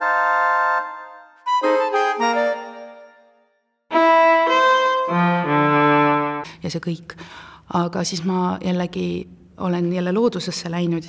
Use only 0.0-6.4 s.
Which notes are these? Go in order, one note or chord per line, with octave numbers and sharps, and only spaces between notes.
D#4 C5 F5 A5
B5
D#4 G#4 A4 C5
A5
G#4 G5
A#3 A#5
D5
E4
C5
F3
D3